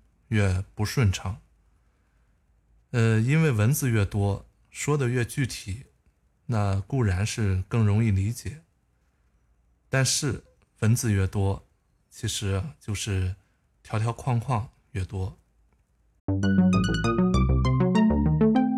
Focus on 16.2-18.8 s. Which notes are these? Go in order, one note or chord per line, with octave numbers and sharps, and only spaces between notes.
G2
G2 F#6
F#3
A1 D#6
F#6
A1
F#6
A#2 D#6
F#3
C2 D6
C2
C3 C6
F#3
A3 A#5
D2
D#3
A3
C4 G5